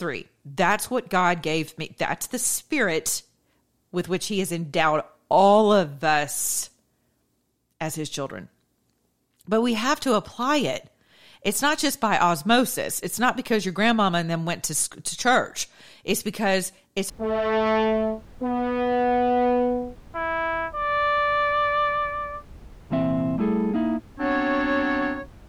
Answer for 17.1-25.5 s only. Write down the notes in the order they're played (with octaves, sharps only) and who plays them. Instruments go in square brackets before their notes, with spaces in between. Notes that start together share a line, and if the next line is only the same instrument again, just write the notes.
[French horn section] A3
B3
[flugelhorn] E4
D5
[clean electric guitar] C2 A#2 E3 C4 E5
G3 A3 E4 G#4 A4
A#3 D#4 E4
[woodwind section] F#3 B3 C4 D4 C#5